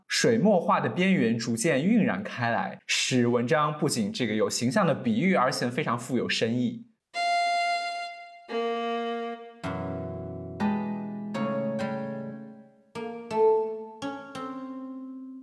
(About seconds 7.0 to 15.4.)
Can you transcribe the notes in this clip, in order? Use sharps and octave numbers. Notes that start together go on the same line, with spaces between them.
F5
A#3
F#2 B2 E3 F#6
G#3 G4 B4 D#5 A5 F#6
A2 C#3 A3 C#4 D#4 C#5
G3 G#3 G5
A#3
A3
C#4
C4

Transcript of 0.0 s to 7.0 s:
水墨画的边缘逐渐晕染开来，使文章不仅这个有形象的比喻，而且非常富有深意。